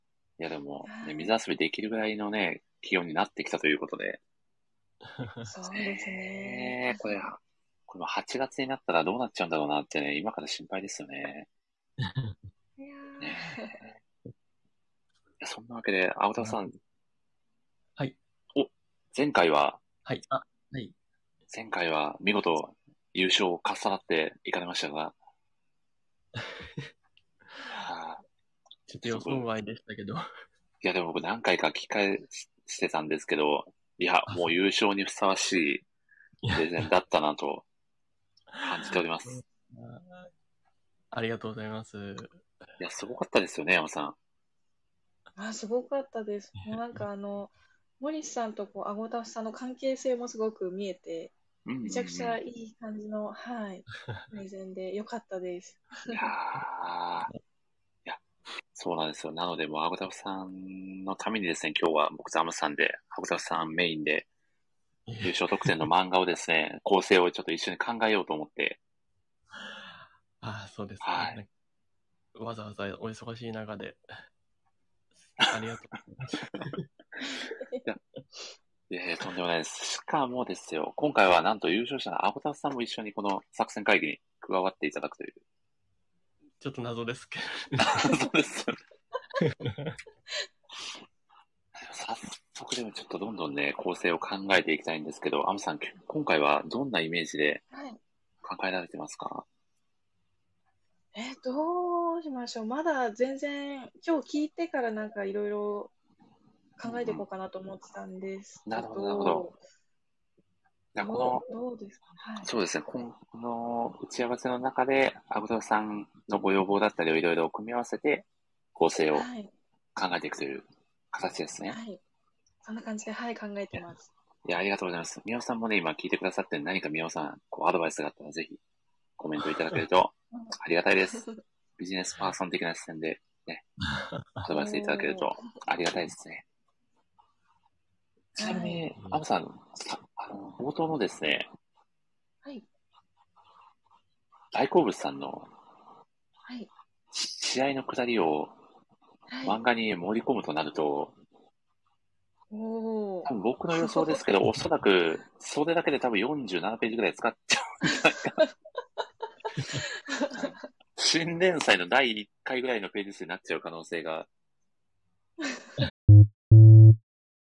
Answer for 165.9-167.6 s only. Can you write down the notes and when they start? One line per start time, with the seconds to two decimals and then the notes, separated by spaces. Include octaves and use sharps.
166.09 G#2
166.51 A2